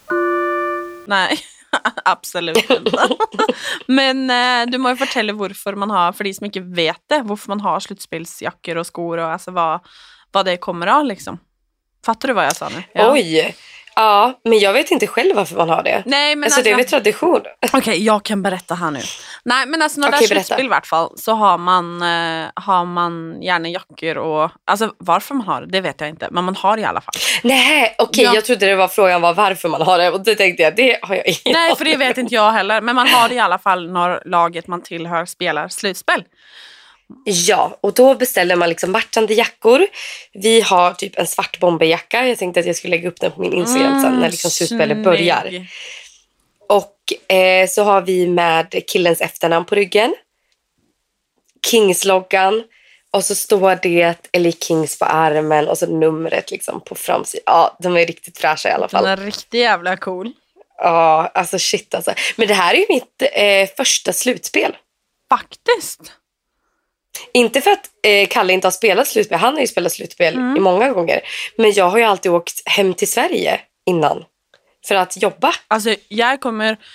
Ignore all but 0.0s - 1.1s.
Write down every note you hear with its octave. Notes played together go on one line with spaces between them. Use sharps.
F4 D5 C6 F#6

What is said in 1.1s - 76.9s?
Nej, absolut inte. Men eh, du må ju fortelle hvorfor man har, for de som ikke vet det, hvorfor man har sluttspillsjakker og skor, og altså hva, hva det kommer av, liksom. Fattar du vad jag sa nu? Ja. Oj! Ja, men jag vet inte själv varför man har det. Nej, men alltså, det är väl tradition. Okej, jag kan berätta här nu. Nej, men alltså när det berätta. slutspel i vart fall så har man, eh, har man gärna jackor och, alltså varför man har det, det vet jag inte, men man har det i alla fall. Nej, okej, Ja. jag trodde det var frågan var varför man har det och det tänkte jag, det har jag ingen Nej, för det vet inte jag heller, men man har det i alla fall när laget man tillhör spelar slutspel. Ja, och då beställer man liksom matchande jackor. Vi har typ en svart bomberjacka. Jag tänkte att jag skulle lägga upp den på min Instagram sen när liksom slutspelet börjar. Mm. Och eh, så har vi med killens efternamn på ryggen. Kings-loggan. Och så står det Ellie Kings på armen och så numret liksom på framsidan. Ja, de är riktigt fräscha i alla fall. Den är riktigt jävla cool. Ja, alltså shit alltså. Men det här är ju mitt eh, första slutspel. Faktiskt. Inte för att eh, Kalle inte har spelat slutspel, han har ju spelat slutspel Mm. i många gånger. Men jag har ju alltid åkt hem till Sverige innan för att jobba. Altså, jeg kommer